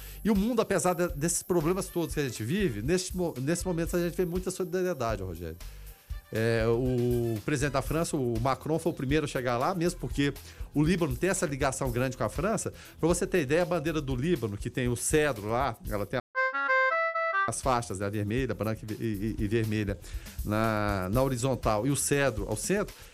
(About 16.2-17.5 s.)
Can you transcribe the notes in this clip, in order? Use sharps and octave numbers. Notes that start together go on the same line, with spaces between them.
C5
C#4
C5
E5
E5
G4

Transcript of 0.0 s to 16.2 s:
E o mundo, apesar de, desses problemas todos que a gente vive, nesse, nesse momento a gente vê muita solidariedade, Rogério. É, o presidente da França, o Macron, foi o primeiro a chegar lá, mesmo porque o Líbano tem essa ligação grande com a França. Para você ter ideia, a bandeira do Líbano, que tem o cedro lá, ela tem